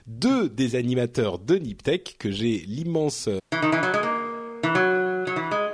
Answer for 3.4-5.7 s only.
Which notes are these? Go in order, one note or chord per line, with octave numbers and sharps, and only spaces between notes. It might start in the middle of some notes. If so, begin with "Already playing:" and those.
E3
D#3
E3
F#3
G#3
A#3
E3
F#3
F#3
E3
G#3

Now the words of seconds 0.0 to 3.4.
deux des animateurs de Niptech que j'ai l'immense